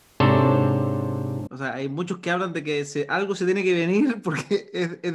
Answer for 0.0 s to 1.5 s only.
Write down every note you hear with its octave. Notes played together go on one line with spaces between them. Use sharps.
G#2 C3 D4 A4 C5 C#5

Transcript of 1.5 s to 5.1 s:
O sea, hay muchos que hablan de que algo se tiene que venir porque es,